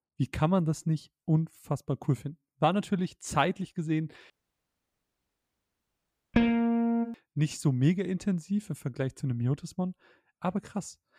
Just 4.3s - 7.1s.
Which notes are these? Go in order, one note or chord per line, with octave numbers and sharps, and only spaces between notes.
A#3